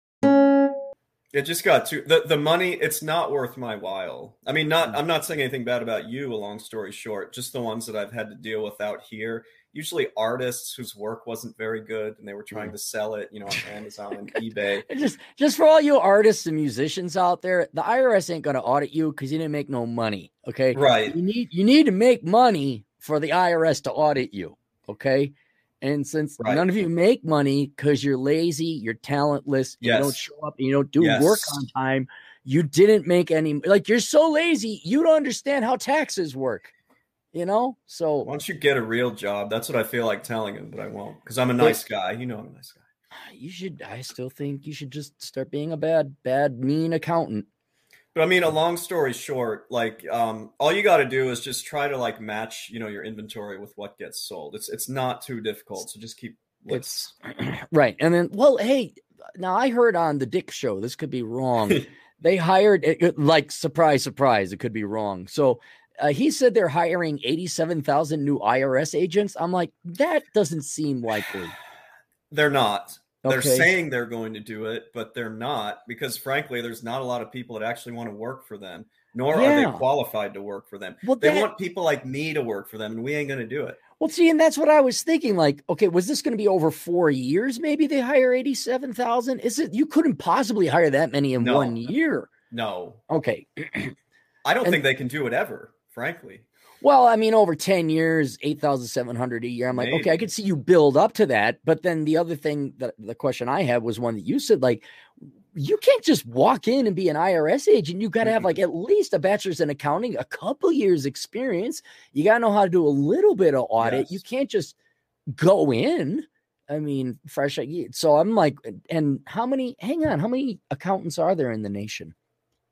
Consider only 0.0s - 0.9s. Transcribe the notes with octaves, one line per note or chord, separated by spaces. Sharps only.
C#4